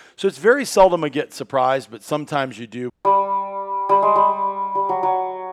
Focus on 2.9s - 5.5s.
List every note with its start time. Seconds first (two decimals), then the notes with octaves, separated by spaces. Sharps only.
3.05 G3
3.89 G3
4.02 G#3
4.16 G3
4.75 G3
4.89 F#3
5.03 F#3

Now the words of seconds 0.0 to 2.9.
So it's very seldom I get surprised, but sometimes you do.